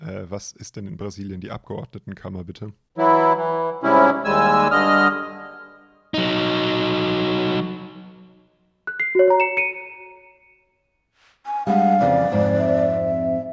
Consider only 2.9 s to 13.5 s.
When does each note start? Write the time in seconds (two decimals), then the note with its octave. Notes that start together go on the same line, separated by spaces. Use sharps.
2.98 E3 F#3 E4
3.36 E3
3.83 G#2 C3 G3 C#4 E4
4.25 D#2 G3 G#3 G#5 E6
4.71 G2 D3 D#5 F6
6.14 F#3 D#4
8.87 F#6
9.00 C7
9.15 F#4 C#5
9.28 C#5 A#5
9.40 C#7 E7
9.57 C#7 D#7
11.46 G#5
11.67 G3 G#3 D4 F5 F#5
12.00 F2 C#3 E3 D5
12.32 F2 G#2 C4
12.59 E5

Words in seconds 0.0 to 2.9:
Äh, was ist denn in Brasilien die Abgeordnetenkammer, bitte?